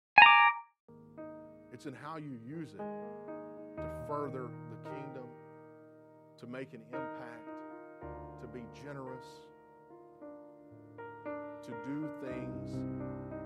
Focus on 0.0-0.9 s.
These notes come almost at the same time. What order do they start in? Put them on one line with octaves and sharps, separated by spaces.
G#5 A#5 D6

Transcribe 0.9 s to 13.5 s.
It's in how you use it to further the kingdom, to make an impact, to be generous, to do things